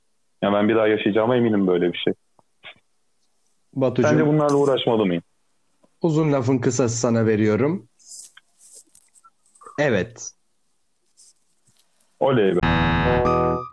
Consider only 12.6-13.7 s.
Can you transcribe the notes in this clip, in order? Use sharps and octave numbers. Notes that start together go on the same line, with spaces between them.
D1 E2
B2
E2 D6 D#6